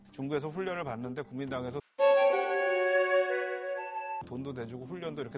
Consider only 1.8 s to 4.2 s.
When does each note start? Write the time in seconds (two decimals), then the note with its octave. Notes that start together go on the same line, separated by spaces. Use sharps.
1.99 C#5 A5
2.16 G5
2.32 G4 F#5
2.48 C#5
2.64 F#4
3.29 B4
3.61 C#5
3.77 A5
3.94 A5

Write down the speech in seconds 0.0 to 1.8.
중국에서 훈련을 받는데 국민당에서